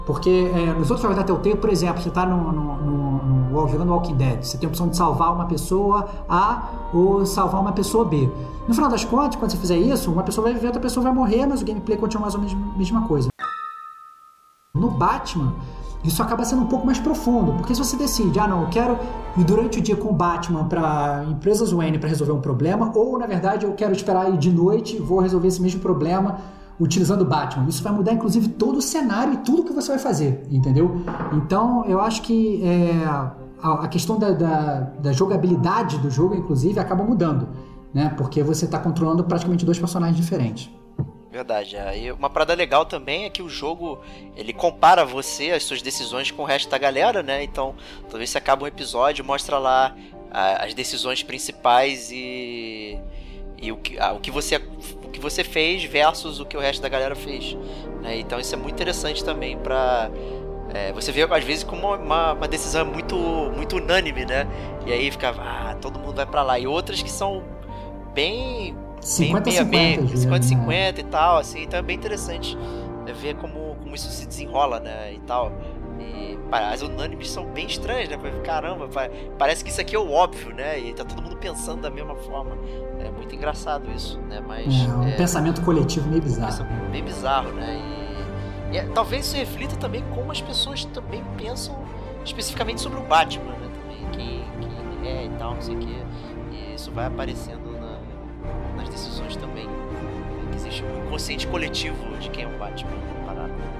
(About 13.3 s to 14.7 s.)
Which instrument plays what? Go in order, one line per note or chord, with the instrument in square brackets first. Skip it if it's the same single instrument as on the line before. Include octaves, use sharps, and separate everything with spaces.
[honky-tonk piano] D#6 E6 A6 A#6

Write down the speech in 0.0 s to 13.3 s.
Porque é, nos outros jogos da Telltale, por exemplo, você está no, no, no, no, jogando Walking Dead, você tem a opção de salvar uma pessoa A ou salvar uma pessoa B. No final das contas, quando você fizer isso, uma pessoa vai viver, outra pessoa vai morrer, mas o gameplay continua mais ou menos a mesma coisa.